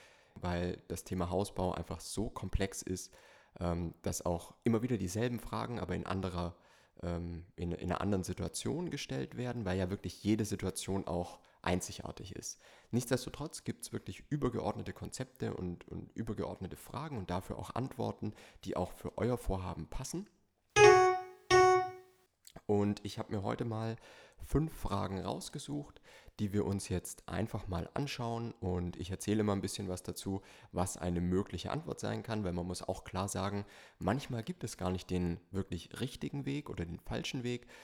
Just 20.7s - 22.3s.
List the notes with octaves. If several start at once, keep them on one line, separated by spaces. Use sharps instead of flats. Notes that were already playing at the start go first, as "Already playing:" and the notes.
G#4
F#4
F#4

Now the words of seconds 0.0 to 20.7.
weil das Thema Hausbau einfach so komplex ist, ähm, dass auch immer wieder dieselben Fragen, aber in anderer ähm, in, in einer anderen Situation gestellt werden, weil ja wirklich jede Situation auch einzigartig ist. Nichtsdestotrotz gibt es wirklich übergeordnete Konzepte und, und übergeordnete Fragen und dafür auch Antworten, die auch für euer Vorhaben passen.